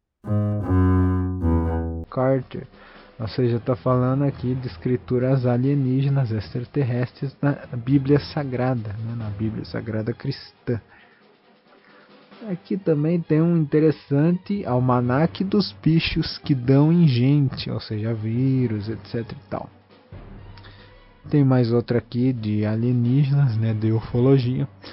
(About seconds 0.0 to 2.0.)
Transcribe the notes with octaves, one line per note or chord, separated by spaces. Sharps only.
G#2
F#2
E2